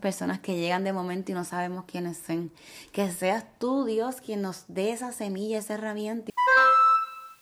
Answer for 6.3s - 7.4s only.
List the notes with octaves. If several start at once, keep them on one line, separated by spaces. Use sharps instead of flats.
B5
C5
E6